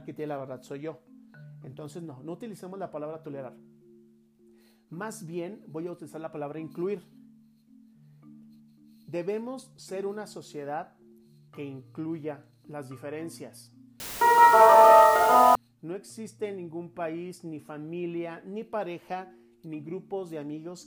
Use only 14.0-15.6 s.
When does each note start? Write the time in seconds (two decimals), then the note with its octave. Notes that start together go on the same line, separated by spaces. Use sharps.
14.21 A#4
14.38 E6
14.53 A3
14.69 D5
14.84 D#5
15.15 F5
15.29 B3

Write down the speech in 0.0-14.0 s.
que tiene la verdad soy yo. Entonces no, no utilicemos la palabra tolerar. Más bien voy a utilizar la palabra incluir. Debemos ser una sociedad que incluya las diferencias.